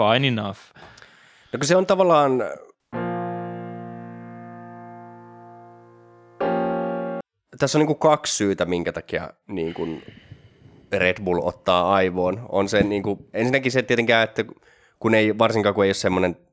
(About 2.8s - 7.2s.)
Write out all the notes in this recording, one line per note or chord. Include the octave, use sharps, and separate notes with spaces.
A#2 F3 A#3
F3 A#3 C#4 G4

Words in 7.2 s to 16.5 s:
tässä on niin kuin kaksi syytä, minkä takia niin kuin Red Bull ottaa aivoon. On se niin kuin, ensinnäkin se tietenkään, että kun ei, varsinkaan kun ei ole semmoinen